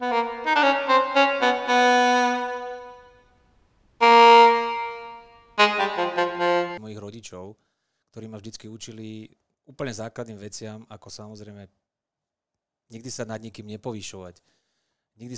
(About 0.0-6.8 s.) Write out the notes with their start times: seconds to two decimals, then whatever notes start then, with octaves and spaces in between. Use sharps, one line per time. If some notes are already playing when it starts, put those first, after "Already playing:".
0.01 B3
0.11 A#3
0.46 D#4
0.55 D4
0.63 C#4
0.89 C4
1.15 C#4
1.42 B3
1.68 B3
4.01 A#3
5.59 G#3
5.79 G3
5.97 F3
6.17 F3
6.37 F3